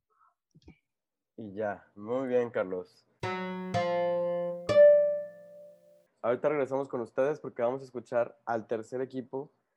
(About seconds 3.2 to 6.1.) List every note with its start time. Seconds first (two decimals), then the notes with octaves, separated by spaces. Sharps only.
3.23 F#3
3.74 F3
4.69 D5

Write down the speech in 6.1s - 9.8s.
Ahorita regresamos con ustedes porque vamos a escuchar al tercer equipo,